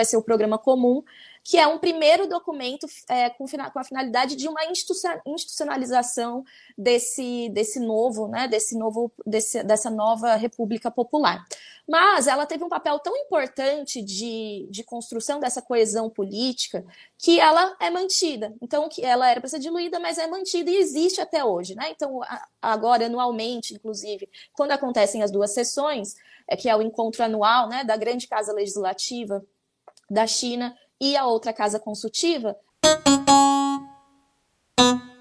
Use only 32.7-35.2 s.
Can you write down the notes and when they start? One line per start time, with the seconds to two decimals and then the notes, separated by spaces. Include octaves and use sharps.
32.84 D#4
33.06 C#4
33.28 C#4
34.78 B3